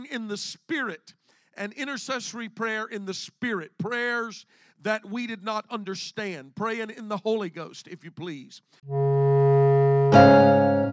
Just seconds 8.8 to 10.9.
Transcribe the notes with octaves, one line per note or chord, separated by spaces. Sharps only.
C#3
G#2 C#4 F5